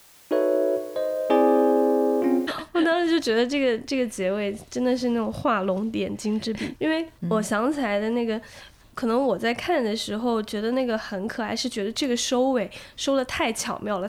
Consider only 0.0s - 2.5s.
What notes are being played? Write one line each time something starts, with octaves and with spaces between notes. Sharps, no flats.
D#4 F#4 A4 B4 C#5 E5
C5 D#5
C4 E4 G#4 C5 D5 G#5
C4 C#4 F4